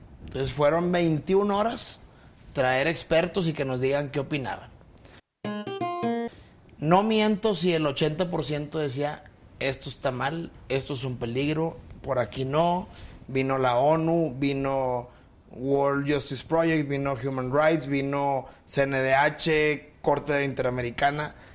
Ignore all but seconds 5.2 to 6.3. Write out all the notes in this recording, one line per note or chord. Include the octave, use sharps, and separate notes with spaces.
G#3
G4
F4
A#3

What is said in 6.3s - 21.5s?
No miento si el 80% decía, esto está mal, esto es un peligro, por aquí no. Vino la ONU, vino World Justice Project, vino Human Rights, vino CNDH, Corte Interamericana,